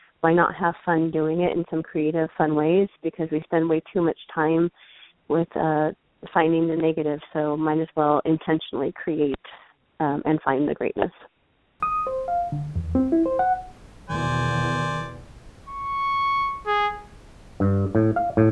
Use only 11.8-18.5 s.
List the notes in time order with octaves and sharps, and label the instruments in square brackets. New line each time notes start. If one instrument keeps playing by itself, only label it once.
[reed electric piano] D#6
C5
F5
D3
E2
C4
E4
C5
F#5
[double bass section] E2 B2 [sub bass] D#3 [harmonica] C5 D5 G#5
[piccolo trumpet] C#6
G#4
[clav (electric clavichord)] G2
A2
F5
A2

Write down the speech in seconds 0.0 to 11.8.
why not have fun doing it in some creative, fun ways? Because we spend way too much time with uh, finding the negative. So might as well intentionally create um, and find the greatness.